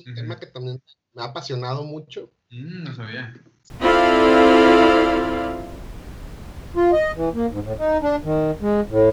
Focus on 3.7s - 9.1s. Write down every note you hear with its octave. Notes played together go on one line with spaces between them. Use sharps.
C4 E4 F4 A4 D5 F5
F4
D#5
E3
A#3
G#2
A2
D#4
D4
D#3
G#3
A2